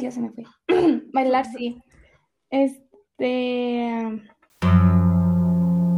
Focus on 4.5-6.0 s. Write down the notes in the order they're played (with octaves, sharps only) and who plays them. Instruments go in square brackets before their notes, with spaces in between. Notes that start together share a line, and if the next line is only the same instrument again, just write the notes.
[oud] F#2 [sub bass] F3